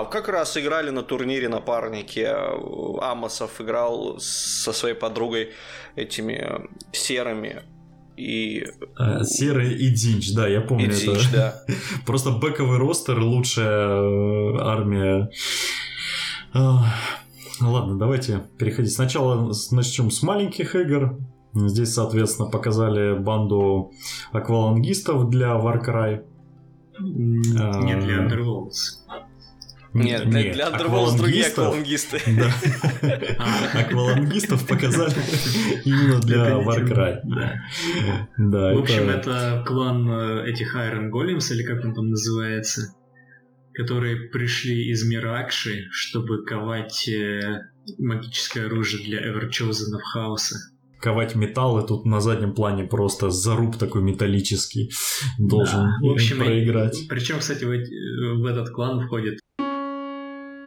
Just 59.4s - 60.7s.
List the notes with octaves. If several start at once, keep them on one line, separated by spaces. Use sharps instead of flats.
C#4